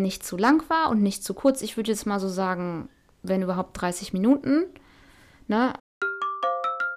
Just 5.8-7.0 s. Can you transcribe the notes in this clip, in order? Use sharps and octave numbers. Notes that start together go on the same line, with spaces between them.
G4 F6
D6
C5 F5 D6
E6
F6